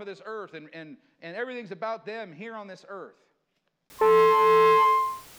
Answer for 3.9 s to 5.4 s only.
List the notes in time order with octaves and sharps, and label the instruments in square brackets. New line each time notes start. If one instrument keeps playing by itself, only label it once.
[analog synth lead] A4 [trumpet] C6